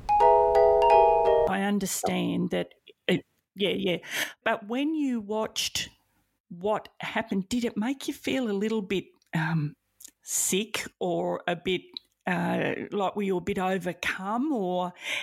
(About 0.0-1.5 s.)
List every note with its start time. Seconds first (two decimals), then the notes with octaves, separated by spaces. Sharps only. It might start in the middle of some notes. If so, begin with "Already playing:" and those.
0.09 G#5
0.20 G#4 B4 E5 A#5
0.55 G#4 B4 E5 G5
0.82 A#5
0.90 G4 A#4 E5 G#5
1.25 G4 A#4 D#5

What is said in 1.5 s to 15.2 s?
I understand that. It, yeah, yeah. But when you watched what happened, did it make you feel a little bit um, sick or a bit uh, like were you a bit overcome, or